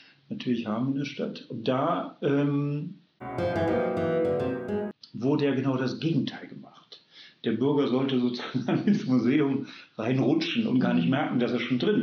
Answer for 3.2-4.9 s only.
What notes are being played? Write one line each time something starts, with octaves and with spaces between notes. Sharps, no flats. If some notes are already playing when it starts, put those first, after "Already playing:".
Already playing: C2 B2 G#3 C#4 F#4
F3
E3
F3 F#3 A#3 D#4 G4
E3
D3
C3
G#3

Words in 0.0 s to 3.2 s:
natürlich haben in der Stadt. Und da ähm,